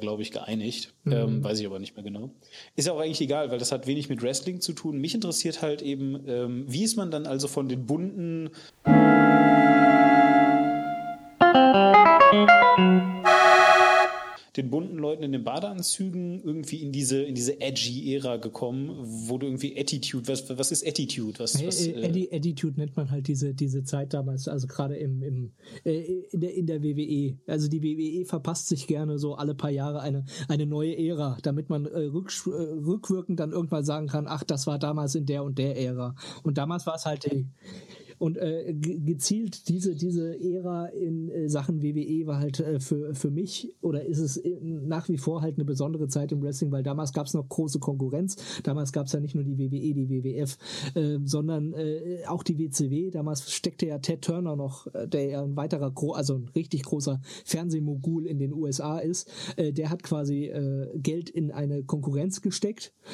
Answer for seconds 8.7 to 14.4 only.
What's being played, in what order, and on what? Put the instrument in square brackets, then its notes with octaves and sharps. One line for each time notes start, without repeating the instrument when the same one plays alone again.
[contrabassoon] D3 [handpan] D#3 A3 B3 [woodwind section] F#3 C#4 E5 [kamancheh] F5
[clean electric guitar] F4
C4
G3
G#4
E4
C#5
G#3
F5
B4
F#3
[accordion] F#4 D#5 E5 G#5